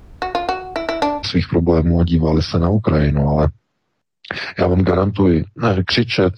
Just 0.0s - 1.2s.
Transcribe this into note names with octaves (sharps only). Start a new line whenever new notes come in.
F#4
F4
F#4
E4
E4
D4